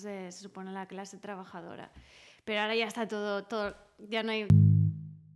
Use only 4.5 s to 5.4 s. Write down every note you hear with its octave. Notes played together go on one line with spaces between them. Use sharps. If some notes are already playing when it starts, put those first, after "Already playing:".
Already playing: G#2 D#3 G#3